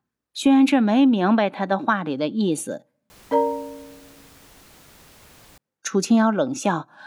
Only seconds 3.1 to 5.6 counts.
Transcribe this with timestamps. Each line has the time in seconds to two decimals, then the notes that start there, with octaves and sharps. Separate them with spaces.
3.31 C#4 A#4 D5 A#5